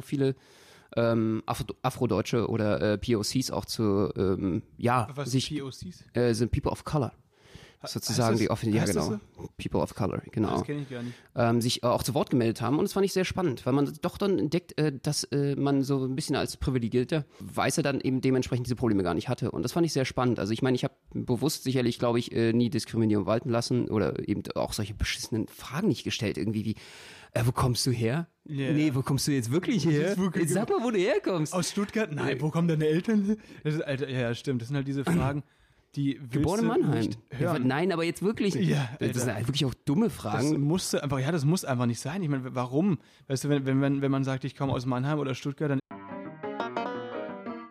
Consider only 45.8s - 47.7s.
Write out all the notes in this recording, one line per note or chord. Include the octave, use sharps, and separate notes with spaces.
G2
G3 C#4
D#3
G#3 C#4 G#4
B2 A#3
G3 A#3 C#4
B3
A#2
G#3 D#4 A#4 C#5
G3
A#3 E4